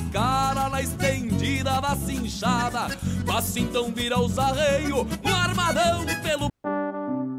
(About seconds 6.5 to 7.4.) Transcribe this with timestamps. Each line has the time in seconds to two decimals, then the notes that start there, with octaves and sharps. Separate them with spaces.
6.64 G3 D4
6.93 D4
7.07 C3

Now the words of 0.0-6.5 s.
a cara na estendida da cinchada. Mas então vira os arreios no armadão pelo